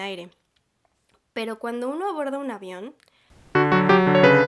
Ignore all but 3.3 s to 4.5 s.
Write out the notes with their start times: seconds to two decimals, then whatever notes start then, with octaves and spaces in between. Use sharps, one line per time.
3.55 D3 F#4
3.72 F#3 F#4
3.89 F#3 G4
4.07 D3
4.15 C#5
4.23 C#3 B4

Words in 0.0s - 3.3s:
aire. Pero cuando uno aborda un avión,